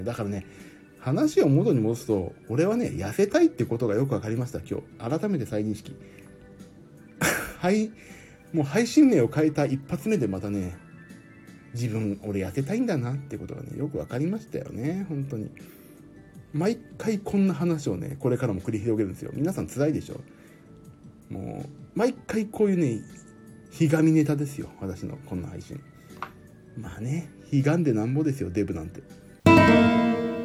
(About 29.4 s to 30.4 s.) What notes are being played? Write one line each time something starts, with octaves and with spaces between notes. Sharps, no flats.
E4
D#4
A#3